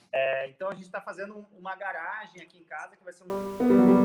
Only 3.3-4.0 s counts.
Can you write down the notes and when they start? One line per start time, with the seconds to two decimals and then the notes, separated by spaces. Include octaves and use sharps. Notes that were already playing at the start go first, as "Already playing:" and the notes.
Already playing: G3
3.60 B3
3.70 G3
3.78 F#3
3.88 G3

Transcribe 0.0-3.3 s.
É, então a gente está fazendo uma garagem aqui em casa que vai ser um